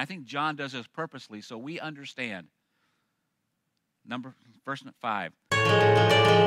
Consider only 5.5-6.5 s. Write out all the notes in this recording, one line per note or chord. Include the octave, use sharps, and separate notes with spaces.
A2 C#5
F3 G#3
A2
F3 G#3
A2 D5
F3 G#3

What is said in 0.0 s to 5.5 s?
I think John does this purposely so we understand. Number verse 5.